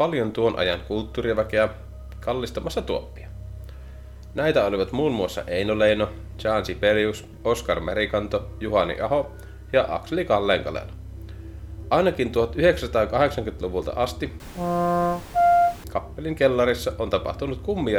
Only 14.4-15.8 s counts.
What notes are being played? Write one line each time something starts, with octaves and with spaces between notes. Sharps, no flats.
F3
F5